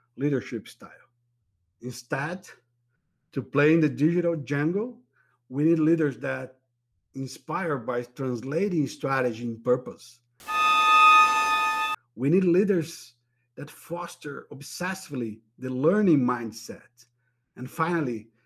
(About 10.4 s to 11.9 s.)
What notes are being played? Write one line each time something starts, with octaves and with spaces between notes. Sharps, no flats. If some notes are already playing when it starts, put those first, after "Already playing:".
A5 D#6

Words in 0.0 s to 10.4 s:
leadership style. Instead, to play in the digital jungle, we need leaders that inspire by translating strategy and purpose.